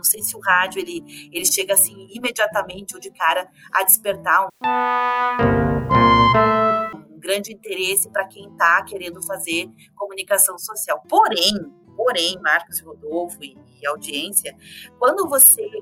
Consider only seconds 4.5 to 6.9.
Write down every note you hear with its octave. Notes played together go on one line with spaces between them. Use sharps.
B3 A5
G1 C2 A#3
C2 A#2 C6
A3 E5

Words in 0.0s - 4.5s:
sei se o rádio ele, ele chega assim imediatamente ou de cara a despertar